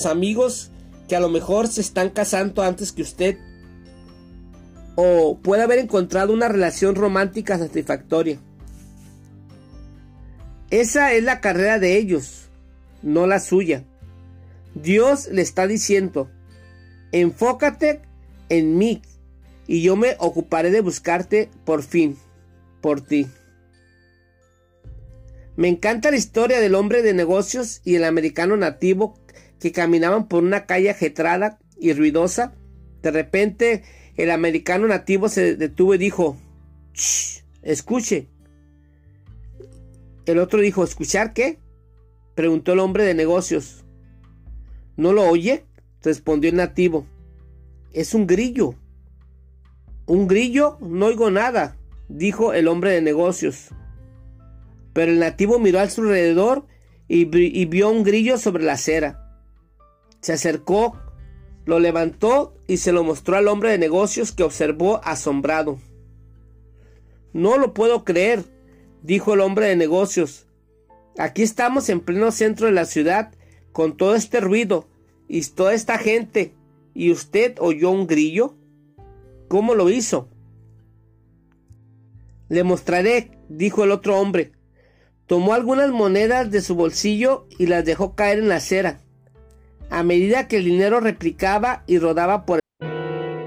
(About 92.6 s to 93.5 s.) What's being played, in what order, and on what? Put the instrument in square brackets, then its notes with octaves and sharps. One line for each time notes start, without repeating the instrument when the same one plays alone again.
[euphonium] F2 [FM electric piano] D#3 [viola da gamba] E4 F#4 A#4 [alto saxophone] B4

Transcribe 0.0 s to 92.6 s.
amigos que a lo mejor se están casando antes que usted o puede haber encontrado una relación romántica satisfactoria. Esa es la carrera de ellos, no la suya. Dios le está diciendo, enfócate en mí y yo me ocuparé de buscarte por fin por ti. Me encanta la historia del hombre de negocios y el americano nativo que caminaban por una calle ajetrada y ruidosa. De repente el americano nativo se detuvo y dijo, escuche. El otro dijo, ¿escuchar qué? Preguntó el hombre de negocios. ¿No lo oye? Respondió el nativo. Es un grillo. ¿Un grillo? No oigo nada dijo el hombre de negocios. Pero el nativo miró a su alrededor y, vio un grillo sobre la acera. Se acercó, lo levantó y se lo mostró al hombre de negocios que observó asombrado. No lo puedo creer, dijo el hombre de negocios. Aquí estamos en pleno centro de la ciudad, con todo este ruido y toda esta gente, y usted oyó un grillo. ¿Cómo lo hizo? Le mostraré, dijo el otro hombre. Tomó algunas monedas de su bolsillo y las dejó caer en la acera. A medida que el dinero replicaba y rodaba por